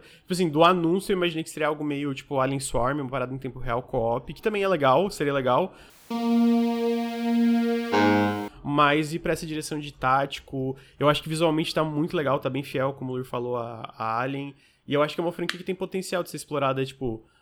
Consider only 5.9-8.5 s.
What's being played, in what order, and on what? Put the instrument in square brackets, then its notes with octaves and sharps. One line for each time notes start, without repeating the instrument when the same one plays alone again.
[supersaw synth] A#3
[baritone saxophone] G#2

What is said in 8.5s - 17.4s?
mas ir pra essa direção de tático, eu acho que visualmente tá muito legal, tá bem fiel, como o Lur falou, a, a Alien, e eu acho que é uma franquia que tem potencial de ser explorada, tipo,